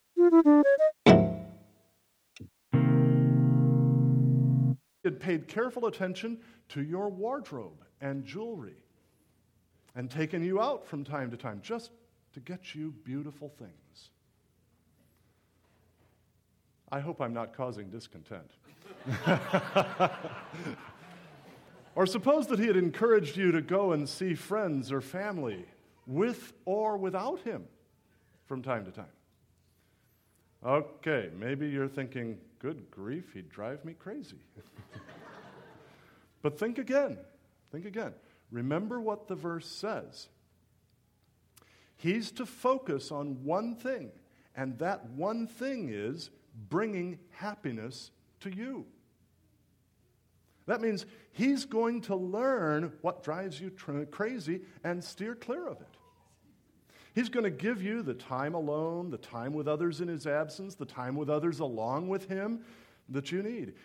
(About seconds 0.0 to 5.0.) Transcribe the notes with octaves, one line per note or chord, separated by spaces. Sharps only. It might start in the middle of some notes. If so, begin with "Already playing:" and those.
F4
E4
D4
C#5
D#5
D#2 G#2 F3 F#3 E4
C3 D#3 A#3